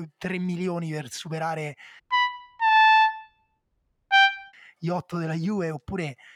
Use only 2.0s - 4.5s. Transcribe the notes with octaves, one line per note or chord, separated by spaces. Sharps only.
B5
A5
G5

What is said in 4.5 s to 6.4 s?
gli 8 della Juve, oppure